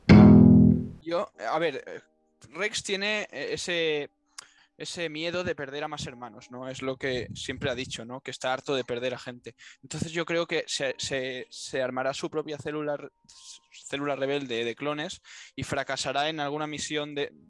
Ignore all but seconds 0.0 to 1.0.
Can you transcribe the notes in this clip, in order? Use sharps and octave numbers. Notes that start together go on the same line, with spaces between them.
E2 G#2 B2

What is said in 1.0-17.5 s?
Yo, a ver, eh, Rex tiene eh, ese, ese miedo de perder a más hermanos, ¿no? Es lo que siempre ha dicho, ¿no? Que está harto de perder a gente. Entonces yo creo que se, se- se armará su propia célula, célula rebelde de clones y fracasará en alguna misión de